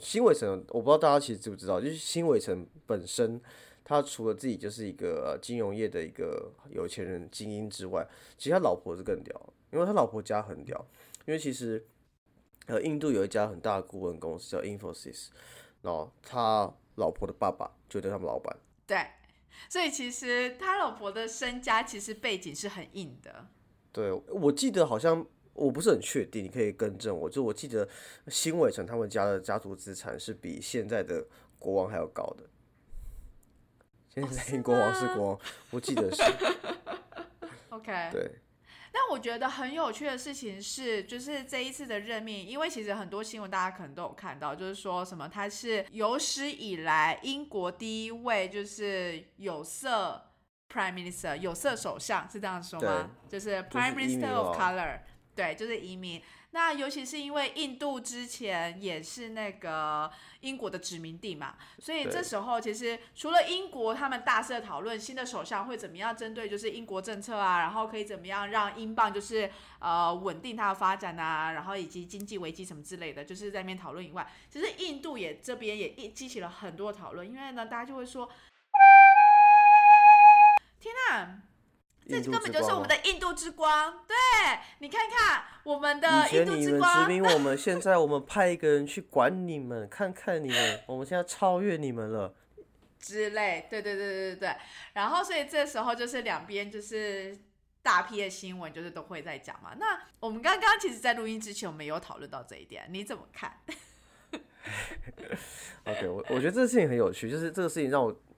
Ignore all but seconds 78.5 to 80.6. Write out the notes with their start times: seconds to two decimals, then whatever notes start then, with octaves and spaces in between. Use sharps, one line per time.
78.74 G#5
78.78 G5
79.15 G#5